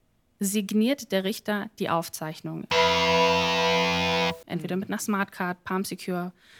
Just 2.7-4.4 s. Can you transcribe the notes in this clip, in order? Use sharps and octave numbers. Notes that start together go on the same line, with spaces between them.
F2 B4 E5 B5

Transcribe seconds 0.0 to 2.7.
signiert der Richter die Aufzeichnung.